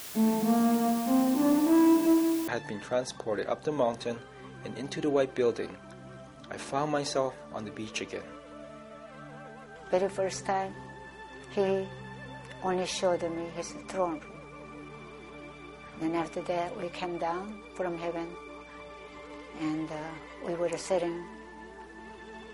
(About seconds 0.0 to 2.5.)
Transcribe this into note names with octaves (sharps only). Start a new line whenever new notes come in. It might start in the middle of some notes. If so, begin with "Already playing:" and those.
A3
A#3
C4
D4
E4